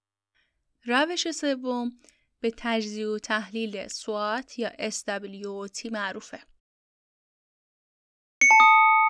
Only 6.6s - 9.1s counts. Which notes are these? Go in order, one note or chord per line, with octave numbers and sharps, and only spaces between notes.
C#7
A5
D#6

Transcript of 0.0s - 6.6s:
روش سوم به تجزیه و تحلیل سوات یا SWOT معروفه